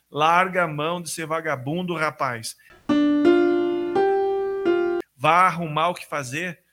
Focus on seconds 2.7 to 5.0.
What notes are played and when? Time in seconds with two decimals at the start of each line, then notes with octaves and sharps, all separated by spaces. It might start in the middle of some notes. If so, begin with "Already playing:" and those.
2.89 D4
3.25 F4
3.95 G4
4.65 F4